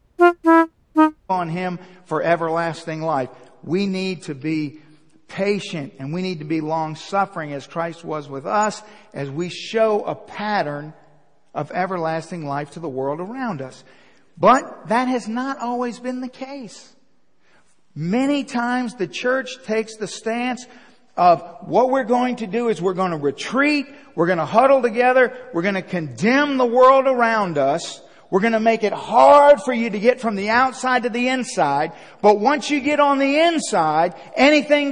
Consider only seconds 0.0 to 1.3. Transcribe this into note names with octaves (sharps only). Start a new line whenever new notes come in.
F4
E4
D#4